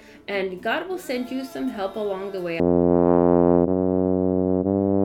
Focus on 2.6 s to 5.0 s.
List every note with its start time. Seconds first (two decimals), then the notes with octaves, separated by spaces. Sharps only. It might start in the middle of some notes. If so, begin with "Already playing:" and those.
Already playing: F2
3.68 F#2
4.64 G2